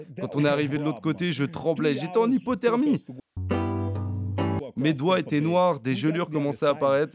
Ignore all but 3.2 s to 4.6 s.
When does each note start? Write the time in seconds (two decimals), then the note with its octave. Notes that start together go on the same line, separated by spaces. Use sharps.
3.37 F#2
3.51 G3 B3 E4 G4
3.66 G2
3.95 B1
4.38 A2 E3 G3 C#4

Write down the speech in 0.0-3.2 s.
Quand on est arrivé de l'autre problem. côté, je tremblais. J'étais en hypothermie.